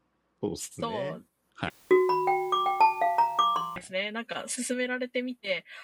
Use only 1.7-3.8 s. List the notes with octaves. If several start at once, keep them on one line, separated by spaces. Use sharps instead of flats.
F#4
B5
G5
D6
G5
A5
F5
A#5
D6
C6